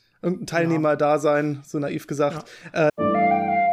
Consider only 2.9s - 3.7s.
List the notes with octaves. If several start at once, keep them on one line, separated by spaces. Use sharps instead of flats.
G2 E3 A3 D5
F5
G5
F5